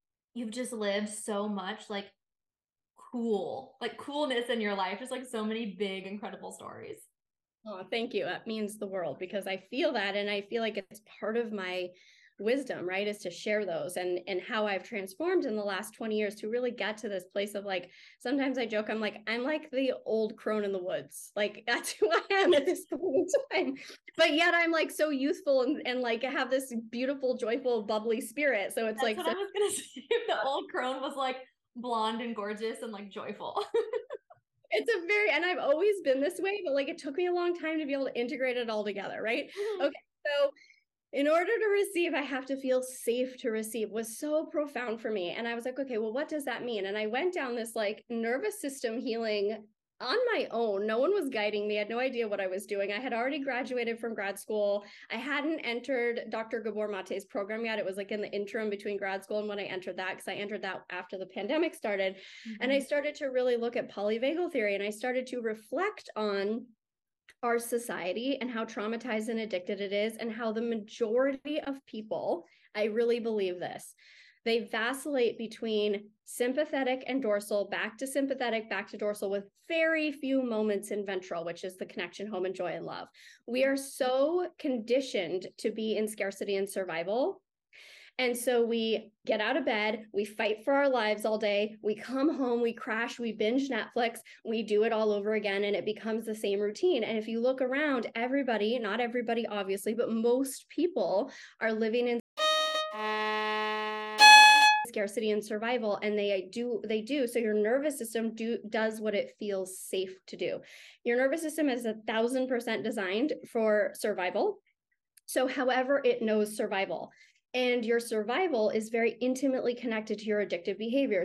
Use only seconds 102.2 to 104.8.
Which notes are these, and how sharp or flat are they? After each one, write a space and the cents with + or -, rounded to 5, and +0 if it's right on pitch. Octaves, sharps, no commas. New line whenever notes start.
D#5 +5
A3 -45
G#5 +40